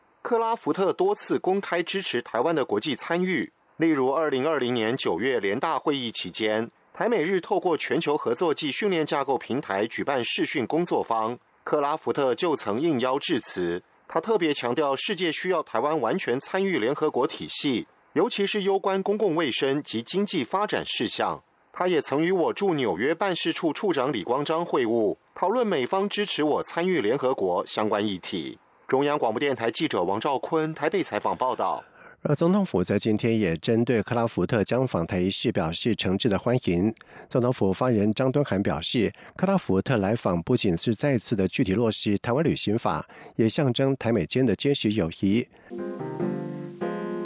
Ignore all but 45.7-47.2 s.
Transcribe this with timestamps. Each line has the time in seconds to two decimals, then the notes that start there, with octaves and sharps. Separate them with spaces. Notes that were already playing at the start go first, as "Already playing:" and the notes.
Already playing: G3 B3 F4
45.78 G#3 C4
45.99 C3 D#3
46.19 D3 F3 G3 B3 F4
46.81 F3 G3 G#3 B3 F4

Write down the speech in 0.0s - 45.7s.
克拉福特多次公开支持台湾的国际参与，例如二零二零年九月联大会议期间，台美日透过全球合作暨训练架构平台举办视讯工作坊，克拉福特就曾应邀致辞。他特别强调，世界需要台湾完全参与联合国体系，尤其是攸关公共卫生及经济发展事项。他也曾与我驻纽约办事处处长李光章会晤，讨论美方支持我参与联合国相关议题。中央广播电台记者王兆坤台北采访报道。而总统府在今天也针对克拉福特将访台一事表示诚挚的欢迎。总统府发言人张敦涵表示，克拉福特来访不仅是再次的具体落实台湾旅行法，也象征台美间的坚实友谊。